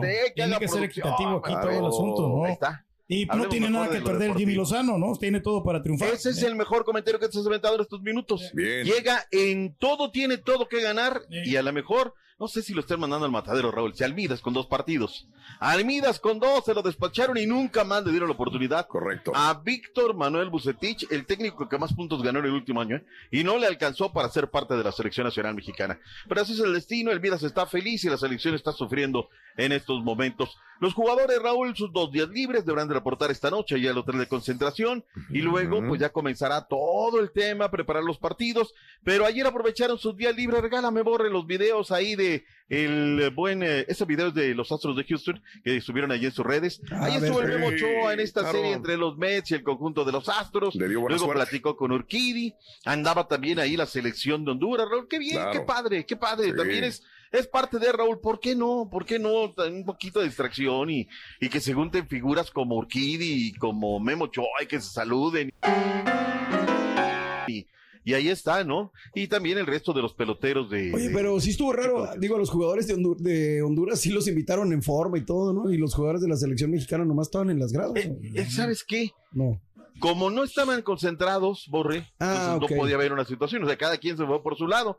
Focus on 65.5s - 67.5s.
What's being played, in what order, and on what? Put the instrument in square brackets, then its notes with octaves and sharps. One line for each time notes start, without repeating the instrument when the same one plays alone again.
[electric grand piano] G3 G#3 G4 G#4 F5 F#5
G1 B3 C4 F5 A6
F#3 G3 C#4 E4 D#5
A3 C4 D#4 E4 B4
C#2 F#4 C#5 G5 G#5